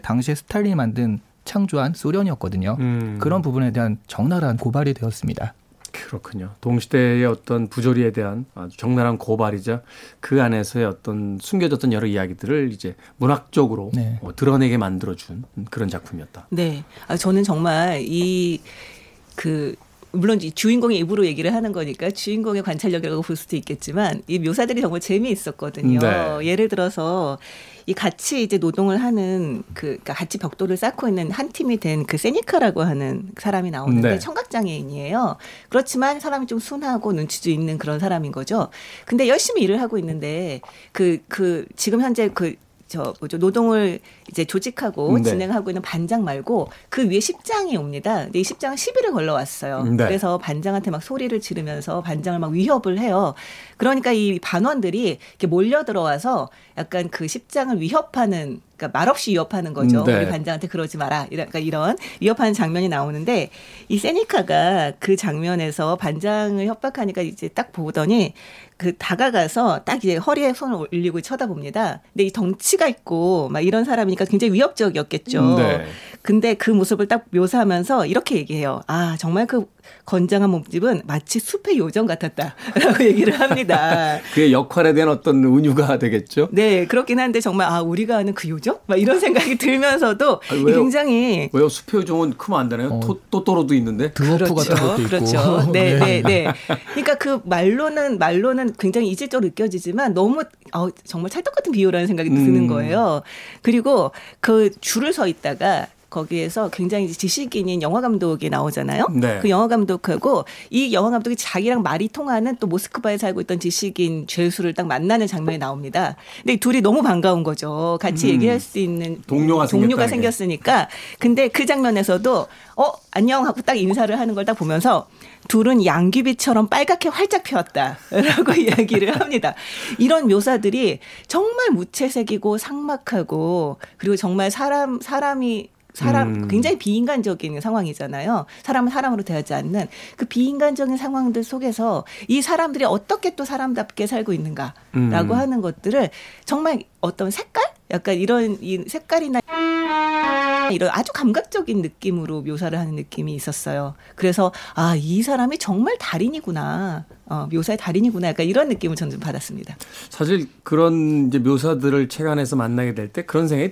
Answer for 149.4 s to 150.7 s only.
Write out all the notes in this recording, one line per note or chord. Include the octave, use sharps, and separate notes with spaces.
E4
D#4
C#4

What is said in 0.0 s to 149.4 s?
당시에 스탈린이 만든 창조한 소련이었거든요. 음. 그런 부분에 대한 적나라한 고발이 되었습니다. 그렇군요. 동시대의 어떤 부조리에 대한 아주 적나라한 고발이자 그 안에서의 어떤 숨겨졌던 여러 이야기들을 이제 문학적으로 네. 어, 드러내게 만들어준 그런 작품이었다. 네. 아, 저는 정말 이그 물론 주인공의 입으로 얘기를 하는 거니까 주인공의 관찰력이라고 볼 수도 있겠지만 이 묘사들이 정말 재미있었거든요. 네. 예를 들어서 이 같이 이제 노동을 하는 그 그러니까 같이 벽돌을 쌓고 있는 한 팀이 된그 세니카라고 하는 사람이 나오는데 네. 청각 장애인이에요. 그렇지만 사람이 좀 순하고 눈치도 있는 그런 사람인 거죠. 근데 열심히 일을 하고 있는데 그그 그 지금 현재 그저 뭐죠 노동을 이제 조직하고 네. 진행하고 있는 반장 말고 그 위에 십장이 옵니다. 근데 이 십장은 시비를 걸러 왔어요. 네. 그래서 반장한테 막 소리를 지르면서 반장을 막 위협을 해요. 그러니까 이 반원들이 이렇게 몰려 들어와서 약간 그 십장을 위협하는 그러니까 말없이 위협하는 거죠. 네. 우리 반장한테 그러지 마라. 그러니까 이런 위협하는 장면이 나오는데 이 세니카가 그 장면에서 반장을 협박하니까 이제 딱 보더니 그 다가가서 딱 이제 허리에 손을 올리고 쳐다봅니다. 근데 이 덩치가 있고 막 이런 사람이니까 굉장히 위협적이었겠죠. 네. 근데 그 모습을 딱 묘사하면서 이렇게 얘기해요. 아, 정말 그 건장한 몸집은 마치 숲의 요정 같았다라고 얘기를 합니다. 그의 역할에 대한 어떤 은유가 되겠죠? 네, 그렇긴 한데 정말 아, 우리가 아는 그 요정? 막 이런 생각이 들면서도 아니, 왜요? 굉장히 왜요? 숲의 요정은 크면 안 되나요? 어. 또또로도 있는데. 드워프 그렇죠. 같은 것도 있고. 그렇죠. 네, 네, 네, 네. 그러니까 그 말로는 말로는 굉장히 이질적으로 느껴지지만 너무 어, 정말 찰떡 같은 비유라는 생각이 드는 음. 거예요. 그리고 그 줄을 서 있다가 거기에서 굉장히 지식인인 영화 감독이 나오잖아요. 네. 그 영화 감독하고 이 영화 감독이 자기랑 말이 통하는 또 모스크바에 살고 있던 지식인 죄수를 딱 만나는 장면이 나옵니다. 근데 둘이 너무 반가운 거죠. 같이 음. 얘기할 수 있는 동료가, 동료가 생겼으니까. 근데 그 장면에서도 어 안녕 하고 딱 인사를 하는 걸딱 보면서 둘은 양귀비처럼 빨갛게 활짝 피었다라고 이야기를 합니다. 이런 묘사들이 정말 무채색이고 상막하고 그리고 정말 사람 사람이 사람 음. 굉장히 비인간적인 상황이잖아요. 사람은 사람으로 대하지 않는 그 비인간적인 상황들 속에서 이 사람들이 어떻게 또 사람답게 살고 있는가라고 음. 하는 것들을 정말 어떤 색깔 약간 이런 이 색깔이나